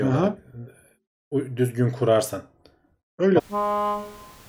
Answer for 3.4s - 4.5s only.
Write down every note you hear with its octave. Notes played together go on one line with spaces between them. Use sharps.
G#3